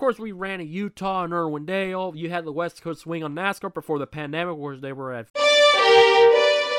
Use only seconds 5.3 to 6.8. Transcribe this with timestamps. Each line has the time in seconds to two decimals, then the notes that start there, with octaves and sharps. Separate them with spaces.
5.41 D5 D6
5.79 G4 A#4
6.31 B4 D5